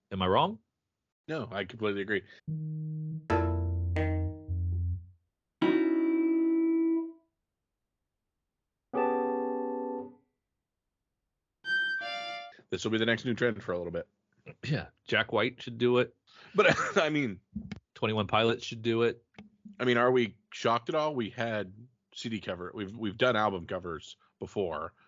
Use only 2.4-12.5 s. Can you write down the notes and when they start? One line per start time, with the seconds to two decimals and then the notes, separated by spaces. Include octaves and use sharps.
2.48 D#3
3.30 F2 A#2 E4 A4
3.96 D#3
4.48 F2
5.62 C#4 D#4 E4 F#4
8.93 B3 C#4 G4 G#4 B4 A5
11.65 G6
11.99 D5 F5